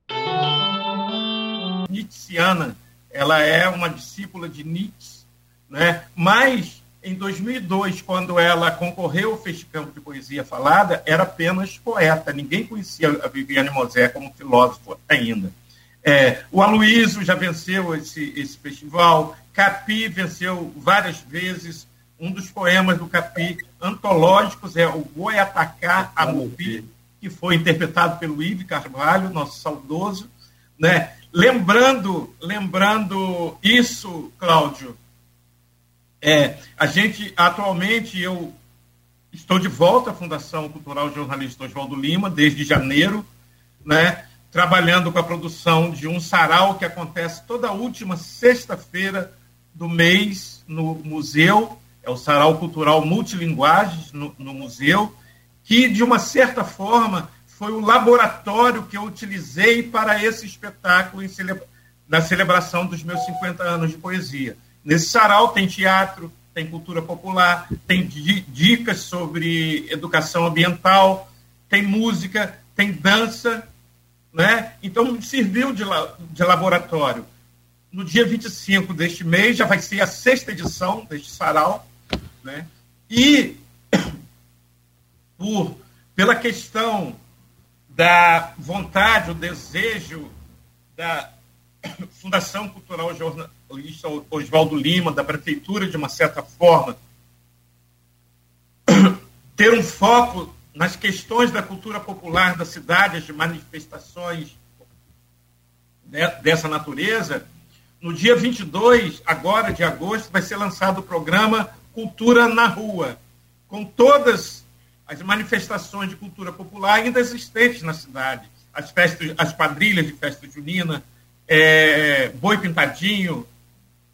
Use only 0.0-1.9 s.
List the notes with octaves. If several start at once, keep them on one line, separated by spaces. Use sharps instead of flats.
C3 A4
E3 F#4
D3
A4
G3
G3
G3
G3
A3 G4
F#3